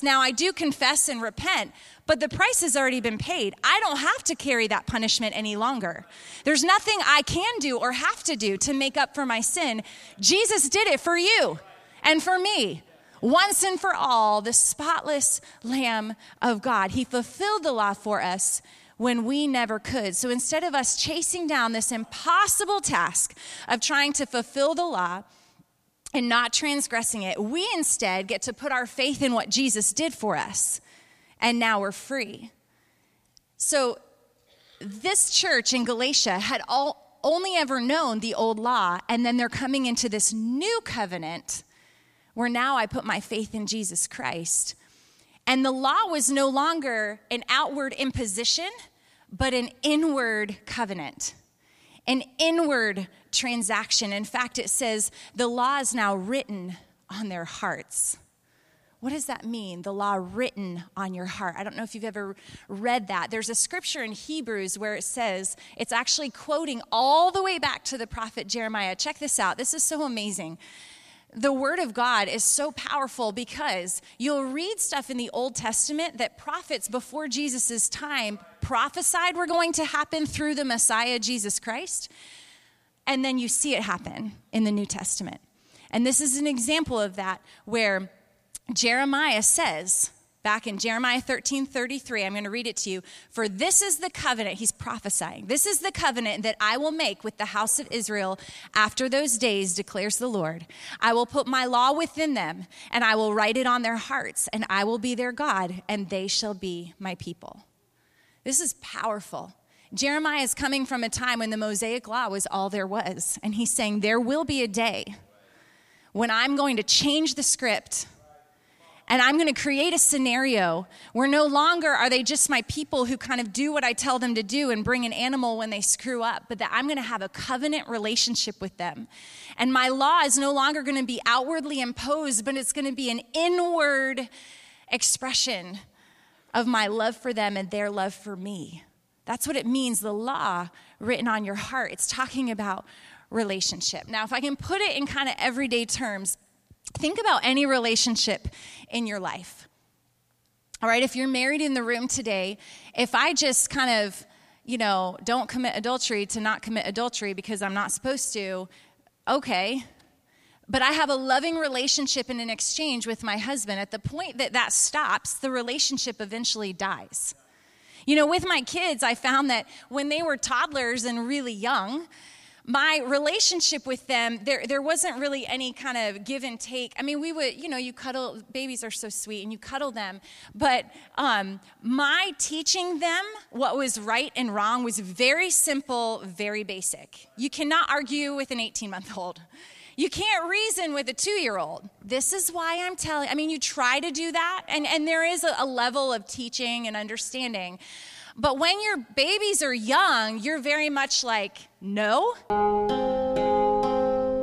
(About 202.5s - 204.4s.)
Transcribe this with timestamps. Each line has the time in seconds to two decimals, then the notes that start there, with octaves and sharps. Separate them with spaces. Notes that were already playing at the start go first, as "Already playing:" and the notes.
Already playing: G#3
202.89 C4
203.36 G#3
203.83 C4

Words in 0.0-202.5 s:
Now I do confess and repent, but the price has already been paid. I don't have to carry that punishment any longer. There's nothing I can do or have to do to make up for my sin. Jesus did it for you and for me. Once and for all, the spotless Lamb of God. He fulfilled the law for us when we never could. So instead of us chasing down this impossible task of trying to fulfill the law, and not transgressing it, we instead get to put our faith in what Jesus did for us and now we're free. So, this church in Galatia had all, only ever known the old law, and then they're coming into this new covenant where now I put my faith in Jesus Christ. And the law was no longer an outward imposition, but an inward covenant, an inward transaction. In fact, it says the law is now written on their hearts. What does that mean? The law written on your heart. I don't know if you've ever read that. There's a scripture in Hebrews where it says, it's actually quoting all the way back to the prophet Jeremiah. Check this out. This is so amazing. The word of God is so powerful because you'll read stuff in the Old Testament that prophets before Jesus' time prophesied were going to happen through the Messiah, Jesus Christ. And then you see it happen in the New Testament. And this is an example of that where Jeremiah says, back in Jeremiah 13 33, I'm going to read it to you. For this is the covenant, he's prophesying. This is the covenant that I will make with the house of Israel after those days, declares the Lord. I will put my law within them, and I will write it on their hearts, and I will be their God, and they shall be my people. This is powerful. Jeremiah is coming from a time when the Mosaic law was all there was, and he's saying, There will be a day when I'm going to change the script and I'm going to create a scenario where no longer are they just my people who kind of do what I tell them to do and bring an animal when they screw up, but that I'm going to have a covenant relationship with them. And my law is no longer going to be outwardly imposed, but it's going to be an inward expression of my love for them and their love for me. That's what it means, the law written on your heart. It's talking about relationship. Now, if I can put it in kind of everyday terms, Think about any relationship in your life. All right, if you're married in the room today, if I just kind of, you know, don't commit adultery to not commit adultery because I'm not supposed to, okay. But I have a loving relationship and an exchange with my husband. At the point that that stops, the relationship eventually dies. You know, with my kids, I found that when they were toddlers and really young, my relationship with them, there, there wasn't really any kind of give and take. I mean, we would, you know, you cuddle, babies are so sweet and you cuddle them. But um, my teaching them what was right and wrong was very simple, very basic. You cannot argue with an 18 month old. You can't reason with a two year old. This is why I'm telling, I mean, you try to do that, and, and there is a, a level of teaching and understanding. But when your babies are young, you're very much like, no,